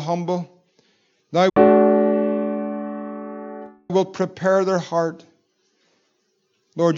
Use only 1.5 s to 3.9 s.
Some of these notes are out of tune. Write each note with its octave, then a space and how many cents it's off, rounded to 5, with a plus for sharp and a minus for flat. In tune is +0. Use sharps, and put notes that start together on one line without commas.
A3 -40 D4 -25 F#4 +20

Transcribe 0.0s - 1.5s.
humble. Thou